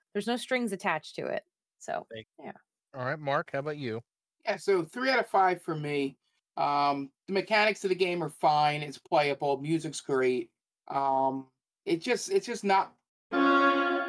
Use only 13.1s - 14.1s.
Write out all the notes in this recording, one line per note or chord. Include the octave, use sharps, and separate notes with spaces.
C#4 F4
F4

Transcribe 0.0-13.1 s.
There's no strings attached to it. So, yeah. All right, Mark, how about you? Yeah, so three out of five for me. Um, the mechanics of the game are fine. It's playable. Music's great. Um, it just it's just not